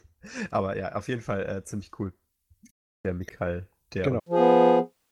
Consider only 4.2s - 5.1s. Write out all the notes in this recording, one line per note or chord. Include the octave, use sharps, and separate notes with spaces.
F3 B3 G#4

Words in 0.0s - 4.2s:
aber ja, auf jeden Fall äh, ziemlich cool. Der Mikal, der genau.